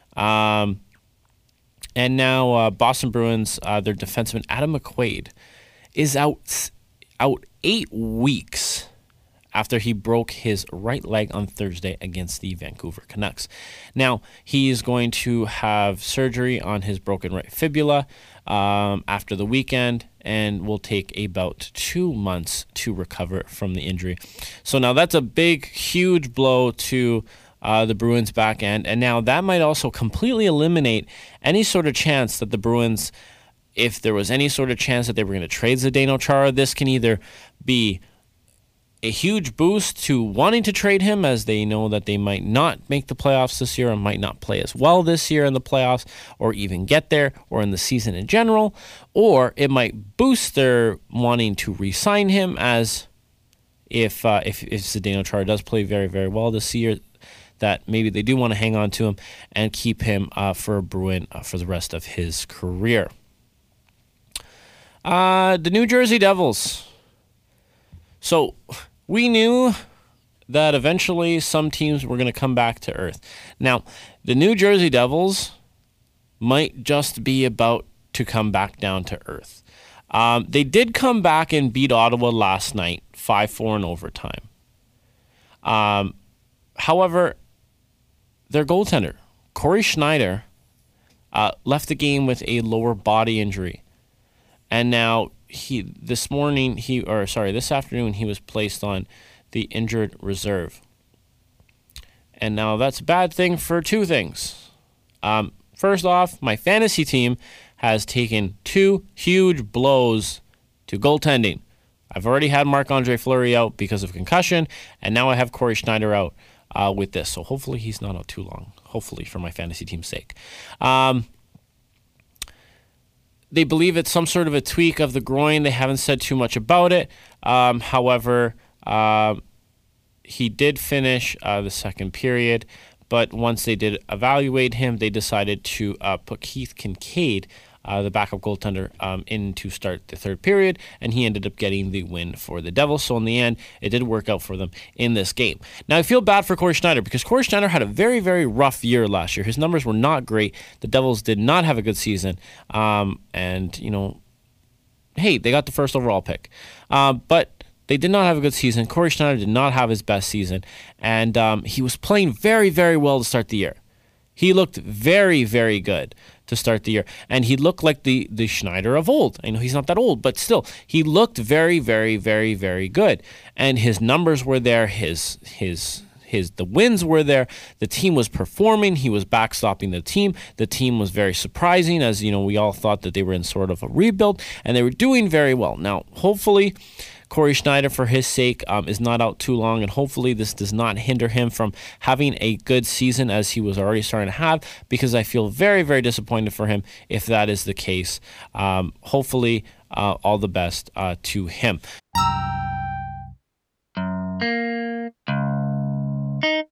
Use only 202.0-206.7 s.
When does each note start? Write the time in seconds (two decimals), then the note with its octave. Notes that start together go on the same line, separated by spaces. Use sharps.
202.15 C2 F#2 G5 A#5 E6
203.97 F#2
204.41 A#3
205.28 C#2
206.43 D#4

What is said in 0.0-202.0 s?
Um, and now uh, Boston Bruins, uh, their defenseman Adam McQuaid, is out out eight weeks after he broke his right leg on Thursday against the Vancouver Canucks. Now, he is going to have surgery on his broken right fibula um, after the weekend and will take about two months to recover from the injury. So, now that's a big, huge blow to. Uh, the Bruins back end. And now that might also completely eliminate any sort of chance that the Bruins if there was any sort of chance that they were going to trade Zdeno Chara, this can either be a huge boost to wanting to trade him as they know that they might not make the playoffs this year and might not play as well this year in the playoffs or even get there or in the season in general, or it might boost their wanting to re-sign him as if uh, if if Zdeno Chara does play very very well this year, that maybe they do want to hang on to him and keep him uh, for a Bruin uh, for the rest of his career. Uh, the New Jersey Devils. So we knew that eventually some teams were going to come back to earth. Now, the New Jersey Devils might just be about to come back down to earth. Um, they did come back and beat Ottawa last night, 5 4 in overtime. Um, however, their goaltender, Cory Schneider, uh, left the game with a lower body injury and now he this morning he or sorry this afternoon he was placed on the injured reserve. And now that's a bad thing for two things. Um, first off, my fantasy team has taken two huge blows to goaltending. I've already had Marc Andre Fleury out because of concussion, and now I have Cory Schneider out uh, with this. So hopefully he's not out too long. Hopefully, for my fantasy team's sake. Um, they believe it's some sort of a tweak of the groin. They haven't said too much about it. Um, however, uh, he did finish uh, the second period, but once they did evaluate him, they decided to uh, put Keith Kinkaid uh, the backup goaltender, um, in to start the third period, and he ended up getting the win for the Devils. So in the end, it did work out for them in this game. Now I feel bad for Cory Schneider because Cory Schneider had a very very rough year last year. His numbers were not great. The Devils did not have a good season, um, and you know, hey, they got the first overall pick, uh, but they did not have a good season. Cory Schneider did not have his best season, and um, he was playing very, very well to start the year. He looked very, very good to start the year, and he looked like the the Schneider of old. I know he's not that old, but still, he looked very, very, very, very good, and his numbers were there. His his his the wins were there. The team was performing. He was backstopping the team. The team was very surprising, as you know, we all thought that they were in sort of a rebuild, and they were doing very well. Now, hopefully Cory Schneider, for his sake, um, is not out too long, and hopefully this does not hinder him from having a good season as he was already starting to have. Because I feel very, very disappointed for him if that is the case. Um, hopefully, uh, all the best uh, to him.